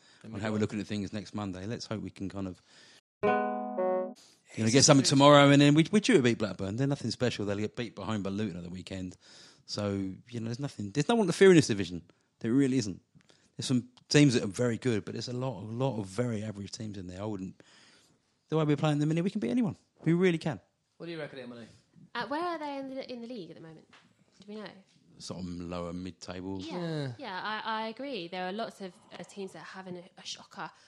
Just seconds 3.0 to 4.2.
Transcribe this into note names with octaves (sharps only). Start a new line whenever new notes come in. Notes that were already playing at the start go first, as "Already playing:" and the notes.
G#3 B3
F#3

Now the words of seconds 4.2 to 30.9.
You know, get something tomorrow, and then we we due to beat Blackburn. They're nothing special. They'll get beat behind by Luton at the weekend. So you know, there's nothing. There's no one to fear in this division. There really isn't. There's some teams that are very good, but there's a lot, a lot of very average teams in there. I wouldn't. The way we're playing the minute, we can beat anyone. We really can. What do you reckon, Emily? Uh, where are they in the, in the league at the moment? Do we know? Sort of lower mid-table. Yeah, yeah, I, I agree. There are lots of uh, teams that are having a, a shocker.